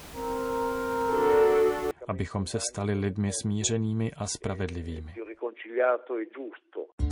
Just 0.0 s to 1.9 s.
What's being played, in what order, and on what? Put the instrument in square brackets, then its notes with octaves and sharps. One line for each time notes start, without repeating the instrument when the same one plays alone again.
[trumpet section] C4 A#4
[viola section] D4 F#4 A4